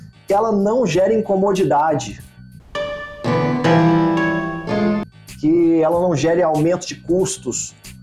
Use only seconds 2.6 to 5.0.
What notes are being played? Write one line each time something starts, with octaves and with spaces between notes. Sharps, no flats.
D5
E2 D3 B3
E3 F3 G3 E4
C#5
G#3 F4 A4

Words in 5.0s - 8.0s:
que ela não gere aumento de custos,